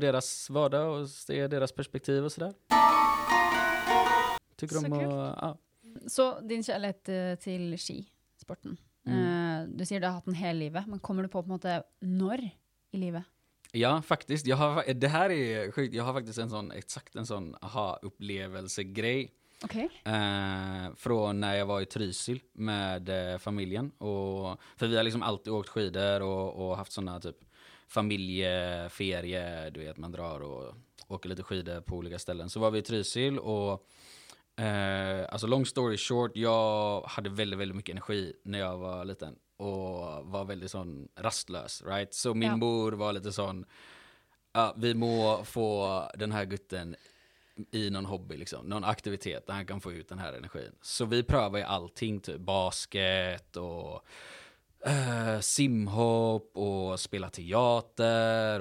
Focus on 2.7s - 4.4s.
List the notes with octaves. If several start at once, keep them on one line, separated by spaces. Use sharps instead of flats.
D#4 D5 E5 A5
C#6 D#6
F4 A#5 D#6
E4 F#5
F4 F#4 A#4
A#4 B4 D#6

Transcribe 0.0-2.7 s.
deras vardag och se deras perspektiv och sådär.